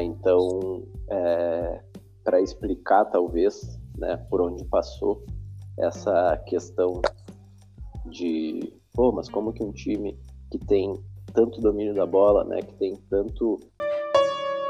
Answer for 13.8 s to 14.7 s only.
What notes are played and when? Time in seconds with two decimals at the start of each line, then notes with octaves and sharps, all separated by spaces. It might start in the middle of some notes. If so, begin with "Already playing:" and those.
Already playing: D5
14.15 C#5